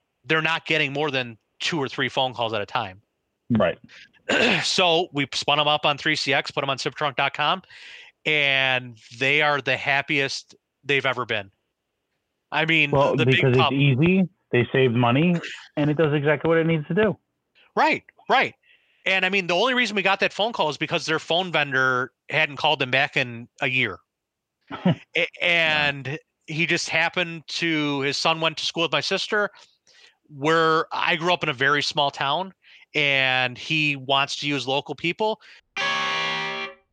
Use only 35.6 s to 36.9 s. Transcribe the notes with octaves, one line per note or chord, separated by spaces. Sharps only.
G4 C#5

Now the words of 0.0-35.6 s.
they're not getting more than two or three phone calls at a time. Right. so we spun them up on 3CX, put them on SipTrunk.com, and they are the happiest they've ever been. I mean, well, the because it's easy they saved money, and it does exactly what it needs to do. Right, right. And I mean, the only reason we got that phone call is because their phone vendor hadn't called them back in a year. and he just happened to, his son went to school with my sister, where I grew up in a very small town, and he wants to use local people.